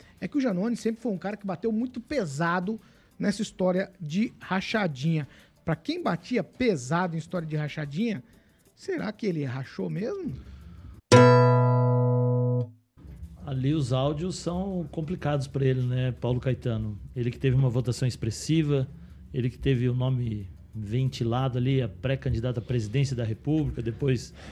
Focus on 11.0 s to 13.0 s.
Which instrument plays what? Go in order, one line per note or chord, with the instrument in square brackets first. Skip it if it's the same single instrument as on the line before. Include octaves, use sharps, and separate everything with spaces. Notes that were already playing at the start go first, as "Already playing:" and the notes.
[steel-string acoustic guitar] B2 E5